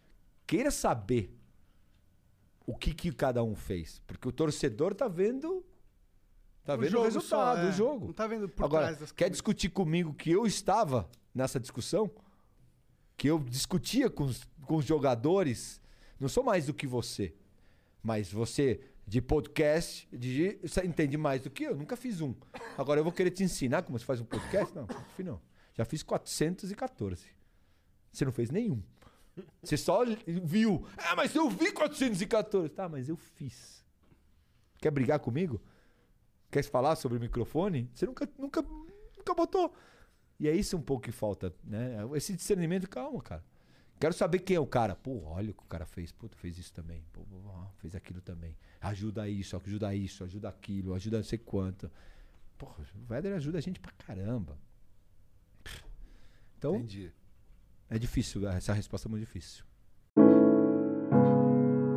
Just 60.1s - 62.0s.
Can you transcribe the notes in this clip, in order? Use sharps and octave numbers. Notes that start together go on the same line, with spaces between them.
D#3 A3 C#4 E4 B4
C#3 G#3 B3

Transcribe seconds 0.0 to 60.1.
Queira saber o que, que cada um fez. Porque o torcedor tá vendo. Tá O vendo o resultado só, é. do jogo. Não tá vendo por Agora, trás das quer câmeras. discutir comigo que eu estava nessa discussão? Que eu discutia com os, com os jogadores? Não sou mais do que você. Mas você, de podcast, de, você entende mais do que eu. Nunca fiz um. Agora eu vou querer te ensinar como se faz um podcast? Não, não fiz não. Já fiz 414. Você não fez nenhum. Você só viu. Ah, mas eu vi 414. Tá, mas eu fiz. Quer brigar comigo? Quer falar sobre o microfone? Você nunca, nunca, nunca botou. E é isso um pouco que falta, né? Esse discernimento, calma, cara. Quero saber quem é o cara. Pô, olha o que o cara fez. Pô, fez isso também. Pô, fez aquilo também. Ajuda isso, ajuda isso, ajuda aquilo, ajuda não sei quanto. Porra, o Véder ajuda a gente pra caramba. Então, Entendi. é difícil. Essa resposta é muito difícil.